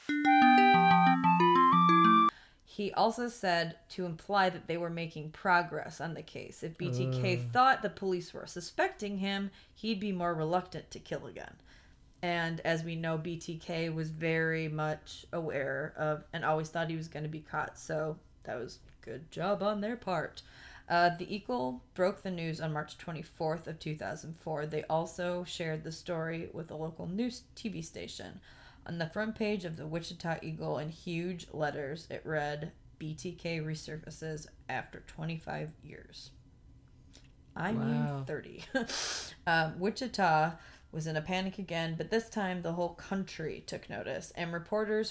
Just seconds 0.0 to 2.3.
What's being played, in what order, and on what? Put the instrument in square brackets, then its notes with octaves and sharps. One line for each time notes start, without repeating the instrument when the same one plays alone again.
[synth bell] D4
[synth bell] D4 [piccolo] G5
[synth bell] B3
G4
F3
F3
C4
[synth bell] F3 [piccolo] A5
[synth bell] F4 [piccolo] B5
[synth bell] C4 [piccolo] C6
[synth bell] F3 [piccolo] D6
[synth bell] E4
A3